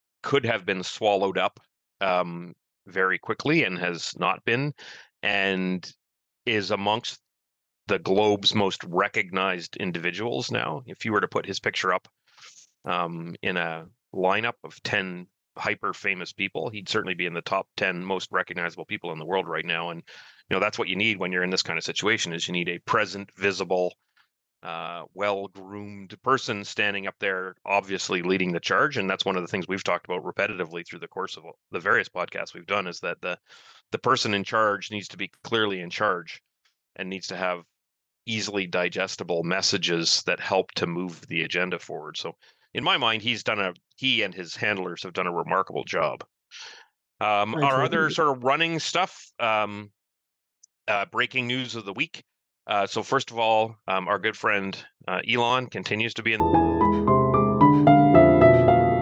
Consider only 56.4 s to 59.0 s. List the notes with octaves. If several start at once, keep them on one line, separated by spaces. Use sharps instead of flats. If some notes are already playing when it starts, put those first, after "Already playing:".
Already playing: E2 F3 G#3 A5
E2 G#5
G#3 B5
C3 C6
G#3 D6
D3 B5
D3 F5
F2 E5
B2 E5
B2 F5